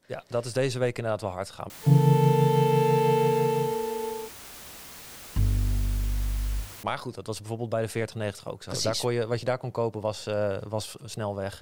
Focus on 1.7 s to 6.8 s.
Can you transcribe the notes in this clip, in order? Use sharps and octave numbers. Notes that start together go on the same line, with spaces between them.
C#3 E3 A#3 A4
G1